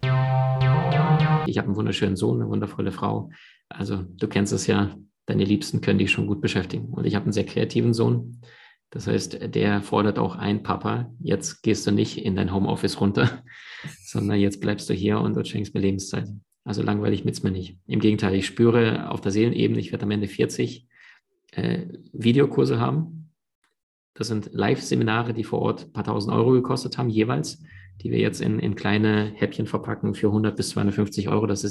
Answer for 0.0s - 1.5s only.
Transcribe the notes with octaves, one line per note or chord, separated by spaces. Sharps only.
C3
C3
D#3
F3
D3
D#3
D#3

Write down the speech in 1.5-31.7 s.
Ich habe einen wunderschönen Sohn, eine wundervolle Frau. Also du kennst es ja, deine Liebsten können dich schon gut beschäftigen. Und ich habe einen sehr kreativen Sohn. Das heißt, der fordert auch ein, Papa, jetzt gehst du nicht in dein Homeoffice runter, sondern jetzt bleibst du hier und du schenkst mir Lebenszeit. Also langweilig mit's mir nicht. Im Gegenteil, ich spüre auf der Seelenebene, ich werde am Ende 40 äh, Videokurse haben, das sind Live-Seminare, die vor Ort ein paar tausend Euro gekostet haben, jeweils, die wir jetzt in, in kleine Häppchen verpacken für 100 bis 250 Euro, dass es